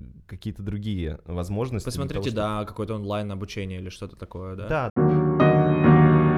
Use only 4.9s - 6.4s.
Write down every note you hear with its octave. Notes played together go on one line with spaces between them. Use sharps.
D#2 D3 F#3 A#3
D#2 D3 F#3 A#3 D#5
D#2 D3 F#3 A#3